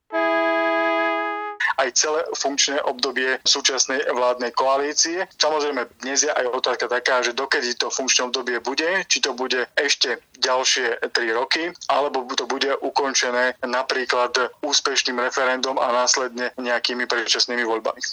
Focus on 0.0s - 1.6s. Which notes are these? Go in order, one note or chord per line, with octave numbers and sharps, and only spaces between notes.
E4 G#4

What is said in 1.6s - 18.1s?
aj celé funkčné obdobie súčasnej vládnej koalície. Samozrejme, dnes je aj otázka taká, že dokedy to funkčné obdobie bude, či to bude ešte ďalšie 3 roky, alebo to bude ukončené napríklad úspešným referendum a následne nejakými predčasnými voľbami.